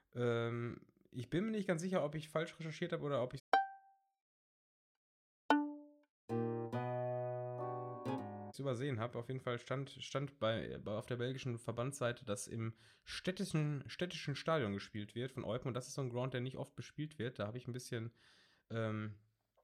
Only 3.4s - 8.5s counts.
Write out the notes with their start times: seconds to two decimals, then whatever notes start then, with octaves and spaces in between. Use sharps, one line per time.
3.53 G5
5.50 D4
6.29 A#2 D#4 G4
6.73 B2 B4 D#5 F#5
7.58 D4 F#4 G4
8.05 C3 G#4
8.18 G#2